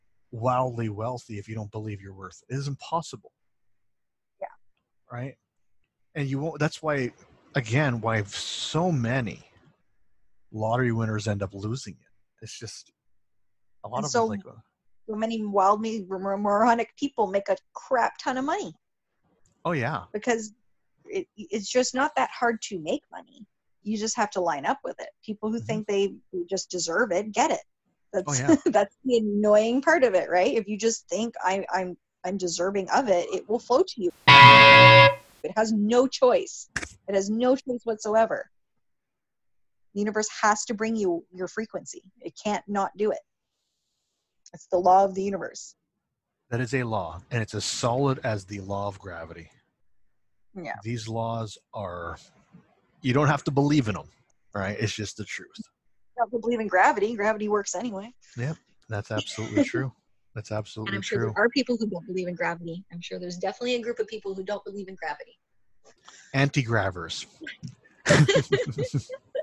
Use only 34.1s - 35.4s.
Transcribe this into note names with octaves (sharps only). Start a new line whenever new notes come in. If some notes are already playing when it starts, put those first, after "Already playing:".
C#5 B5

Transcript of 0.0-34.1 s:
wildly wealthy if you don't believe your worth. It is impossible. Yeah. Right? And you won't that's why again why so many lottery winners end up losing it. It's just a lot and of so, like uh, so many wildly moronic people make a crap ton of money. Oh yeah, because it, it's just not that hard to make money. You just have to line up with it. People who mm-hmm. think they just deserve it get it. That's oh, yeah. that's the annoying part of it, right? If you just think I, I'm I'm deserving of it, it will flow to you.